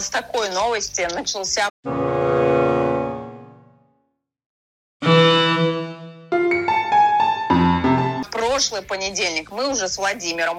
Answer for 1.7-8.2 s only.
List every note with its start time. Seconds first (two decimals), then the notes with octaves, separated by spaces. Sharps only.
1.86 E2 A#2 C#3 B3 C#4
5.03 E3
6.32 F4
6.51 C#7
6.68 A5
6.92 G#5
7.20 A5
7.50 F2
7.84 C3
7.98 A5